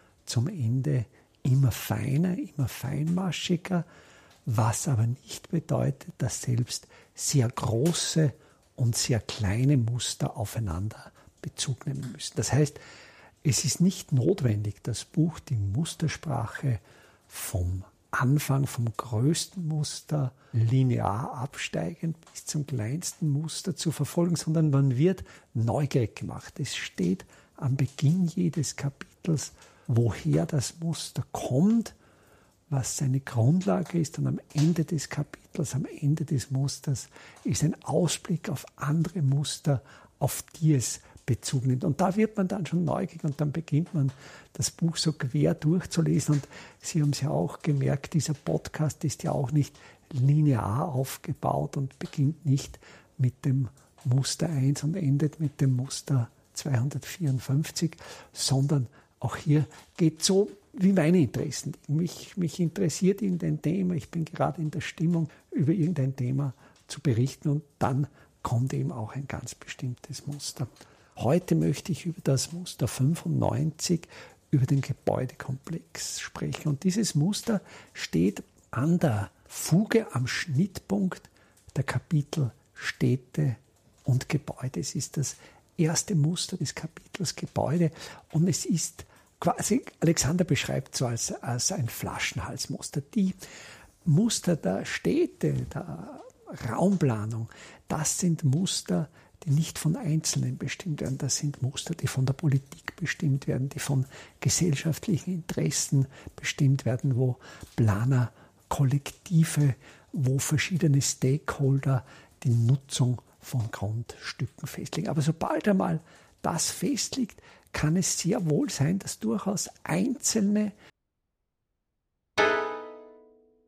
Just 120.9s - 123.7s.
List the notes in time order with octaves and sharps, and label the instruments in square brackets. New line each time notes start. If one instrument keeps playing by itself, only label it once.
[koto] B3 D#4 E4 G#4 A4 B4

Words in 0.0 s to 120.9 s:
zum Ende immer feiner, immer feinmaschiger, was aber nicht bedeutet, dass selbst sehr große und sehr kleine Muster aufeinander Bezug nehmen müssen. Das heißt, es ist nicht notwendig, das Buch die Mustersprache vom Anfang vom größten Muster linear absteigend bis zum kleinsten Muster zu verfolgen, sondern man wird neugierig gemacht. Es steht am Beginn jedes Kapitels, woher das Muster kommt, was seine Grundlage ist und am Ende des Kapitels, am Ende des Musters ist ein Ausblick auf andere Muster, auf die es Bezug nimmt. Und da wird man dann schon neugierig und dann beginnt man das Buch so quer durchzulesen. Und Sie haben es ja auch gemerkt, dieser Podcast ist ja auch nicht linear aufgebaut und beginnt nicht mit dem Muster 1 und endet mit dem Muster 254, sondern auch hier geht so wie meine Interessen. Mich, mich interessiert irgendein Thema, ich bin gerade in der Stimmung, über irgendein Thema zu berichten und dann kommt eben auch ein ganz bestimmtes Muster. Heute möchte ich über das Muster 95, über den Gebäudekomplex sprechen. Und dieses Muster steht an der Fuge, am Schnittpunkt der Kapitel Städte und Gebäude. Es ist das erste Muster des Kapitels Gebäude und es ist quasi, Alexander beschreibt so als, als ein Flaschenhalsmuster. Die Muster der Städte, der Raumplanung, das sind Muster, die nicht von Einzelnen bestimmt werden. Das sind Muster, die von der Politik bestimmt werden, die von gesellschaftlichen Interessen bestimmt werden, wo Planer, Kollektive, wo verschiedene Stakeholder die Nutzung von Grundstücken festlegen. Aber sobald einmal das festliegt, kann es sehr wohl sein, dass durchaus Einzelne